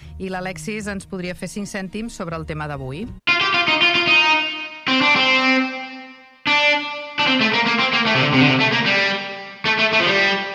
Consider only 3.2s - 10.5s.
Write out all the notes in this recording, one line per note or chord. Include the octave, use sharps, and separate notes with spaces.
F4
G4
F4
D#4
F4
F4
D#4
C4
D4
C4
D4
D4
C4
A3
A#3
A#3
C4
A#3
A3
C3
D3
C3
D3
C3
A3
A#3
G3
A3
A3
A3
F3
G3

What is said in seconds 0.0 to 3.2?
I l'Alexis ens podria fer cinc cèntims sobre el tema d'avui.